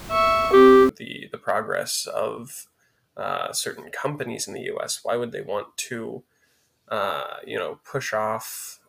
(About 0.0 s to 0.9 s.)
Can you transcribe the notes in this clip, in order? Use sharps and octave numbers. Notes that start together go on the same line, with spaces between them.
E5 C#6
C4 G4